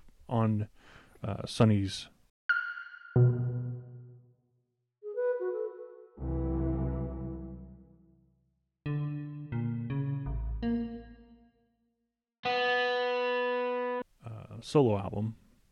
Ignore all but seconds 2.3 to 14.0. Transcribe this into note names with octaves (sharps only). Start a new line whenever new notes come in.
F6
B2
G#4
B4
F#4
A4
C2 E3 F#3
D3
A#2
C#3
A1
A#3
B3